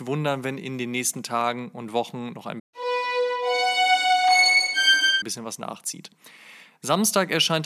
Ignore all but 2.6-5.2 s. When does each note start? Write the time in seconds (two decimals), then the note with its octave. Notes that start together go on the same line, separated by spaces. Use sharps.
2.80 B4
3.47 F#5
4.31 C#7
4.76 G6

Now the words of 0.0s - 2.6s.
wundern, wenn in den nächsten Tagen und Wochen noch ein